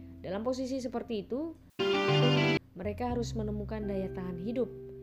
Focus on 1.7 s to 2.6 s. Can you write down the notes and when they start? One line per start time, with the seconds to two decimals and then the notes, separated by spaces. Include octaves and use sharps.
1.79 G3 F4
1.93 D4 G4
2.08 D3 F4
2.22 B3 F4
2.36 G3 E4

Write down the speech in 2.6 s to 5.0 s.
mereka harus menemukan daya tahan hidup,